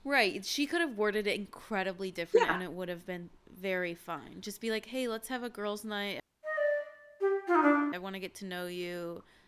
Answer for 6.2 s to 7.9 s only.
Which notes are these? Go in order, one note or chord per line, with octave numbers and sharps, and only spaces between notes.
D#5
D5
G4
F4
D#4
D4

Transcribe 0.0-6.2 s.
Right. She could have worded it incredibly different Yeah. and it would have been very fine. Just be like, "Hey, let's have a girls' night.